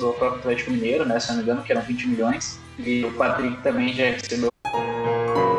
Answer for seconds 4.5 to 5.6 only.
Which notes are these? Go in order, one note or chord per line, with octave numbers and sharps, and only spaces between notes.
G#5
A#2 A#3 A#5
A#2 A#3
C#6
C#3 F#3 A#3 B5